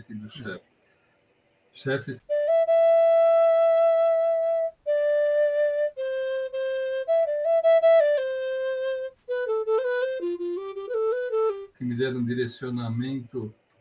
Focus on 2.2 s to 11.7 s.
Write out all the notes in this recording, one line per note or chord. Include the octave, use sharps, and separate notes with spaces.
D5
E5
E5
D5
C5
C5
E5
D5
E5
E5
E5
D5
C5
B4
A4
A4
C5
B4
C5
F4
F4
G4
G4
B4
A4
B4
A4
G4